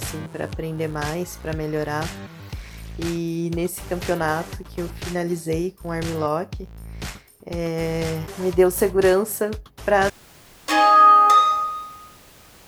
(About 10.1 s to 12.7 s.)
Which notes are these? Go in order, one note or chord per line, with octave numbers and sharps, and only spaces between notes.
C#4 D#4 G#4 D#5
D#6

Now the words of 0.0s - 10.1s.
assim, para aprender mais, para melhorar. E nesse campeonato que eu finalizei com armlock, é, me deu segurança para